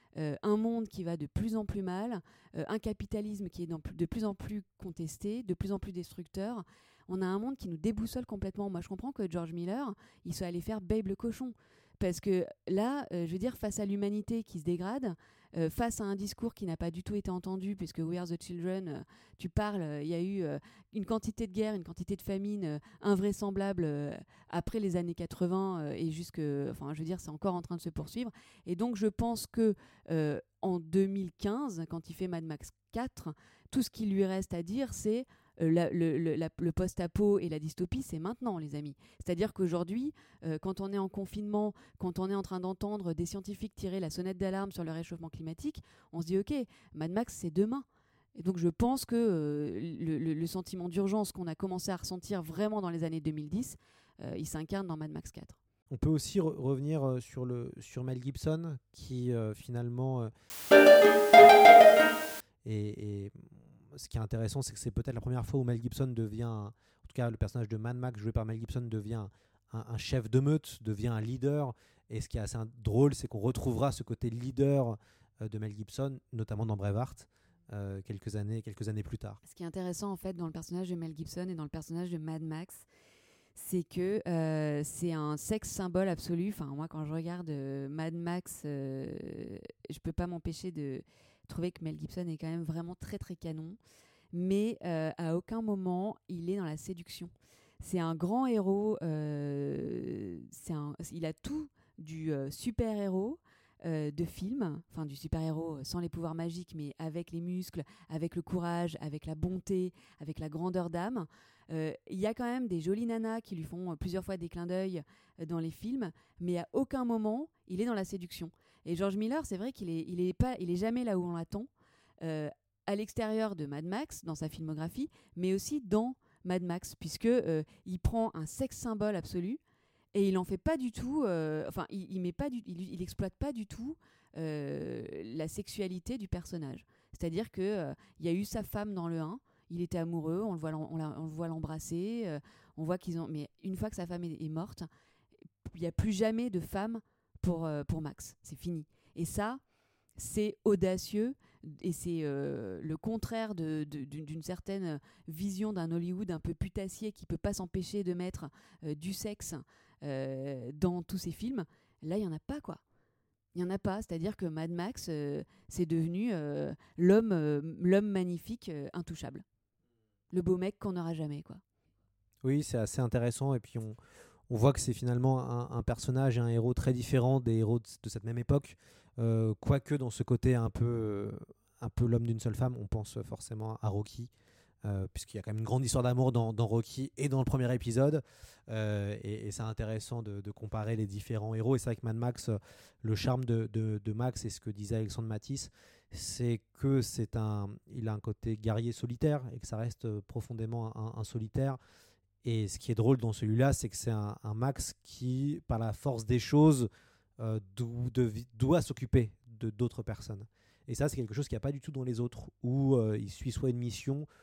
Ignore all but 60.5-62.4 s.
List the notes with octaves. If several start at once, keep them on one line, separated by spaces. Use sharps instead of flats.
D4 G4 A#4 D5
D5
D#4 G#4
D#4 G#4 F5
G5
D#4 A#4 F5
D#5
D#4 A#4